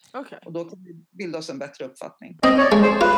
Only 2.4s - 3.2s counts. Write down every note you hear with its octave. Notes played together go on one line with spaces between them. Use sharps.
C4 D#5
C#5
D5
G#3
C5
F4 B4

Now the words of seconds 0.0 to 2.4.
Okay. Och då kan vi bilda oss en bättre uppfattning.